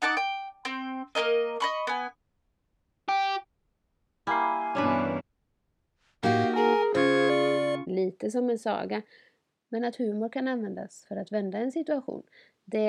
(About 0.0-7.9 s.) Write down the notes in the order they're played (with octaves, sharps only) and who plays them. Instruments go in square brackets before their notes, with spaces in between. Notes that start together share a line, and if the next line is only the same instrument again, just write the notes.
[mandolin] D#4 F#5 A5 D6
G5
C4 G5
A#3 G4 A#4 D#5
D#5 B5 C#6
B3 G#5
[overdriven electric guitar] G4
[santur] G3 A#3 C6 [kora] E4 [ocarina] G#5
[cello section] G2 B2 E3 [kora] C#4 D4 B4
[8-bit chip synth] A2 [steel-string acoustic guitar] A#3 D#4 F#4 [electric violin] G4 [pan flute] F5
[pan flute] G#4 [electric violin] A#4 [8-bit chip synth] G#5
[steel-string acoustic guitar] C#3 [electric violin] F4 C#6 [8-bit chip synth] C5 G#6
[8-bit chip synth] D5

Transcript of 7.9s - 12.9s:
lite som en saga. Men att humor kan användas för att vända en situation, det